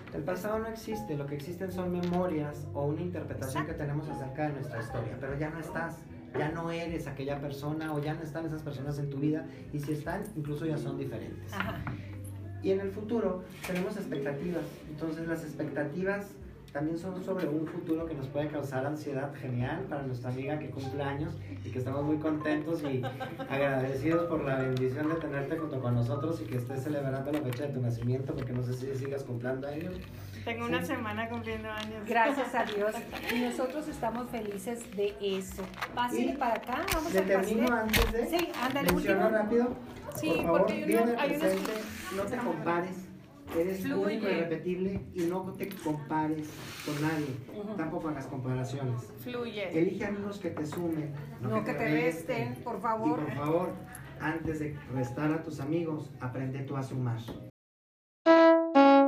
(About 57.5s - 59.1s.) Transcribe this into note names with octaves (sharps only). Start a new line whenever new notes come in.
E4
C#4